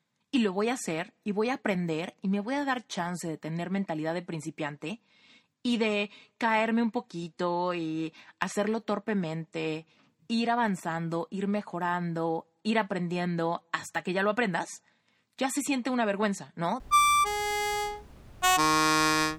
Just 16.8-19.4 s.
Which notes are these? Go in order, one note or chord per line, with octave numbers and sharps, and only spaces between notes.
D6
G#4
F#4
D#3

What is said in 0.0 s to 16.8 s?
y lo voy a hacer, y voy a aprender, y me voy a dar chance de tener mentalidad de principiante, y de caerme un poquito y hacerlo torpemente, ir avanzando, ir mejorando, ir aprendiendo hasta que ya lo aprendas, ya se siente una vergüenza, ¿no?